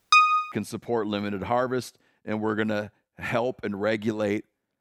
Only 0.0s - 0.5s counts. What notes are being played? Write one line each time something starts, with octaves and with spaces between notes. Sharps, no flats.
D#6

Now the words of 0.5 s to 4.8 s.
can support limited harvest, and we're gonna help and regulate